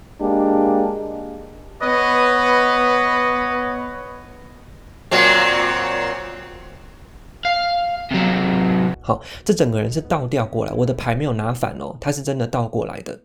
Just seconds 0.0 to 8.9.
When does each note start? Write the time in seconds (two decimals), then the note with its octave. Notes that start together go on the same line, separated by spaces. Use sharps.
0.19 G#3 A#3 D4 G4
1.82 B3 B4 C#5 D#5
5.11 A#2 F#3 C4
7.45 F5
8.11 C3 F#3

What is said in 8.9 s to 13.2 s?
好，这整个人是倒吊过来，我的牌没有拿反哦，他是真的倒过来的。